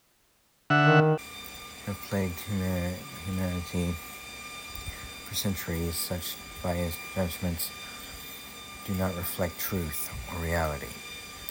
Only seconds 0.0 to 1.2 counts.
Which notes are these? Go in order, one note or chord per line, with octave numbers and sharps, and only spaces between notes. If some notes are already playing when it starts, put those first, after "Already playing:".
D3 E5 F#5
D#3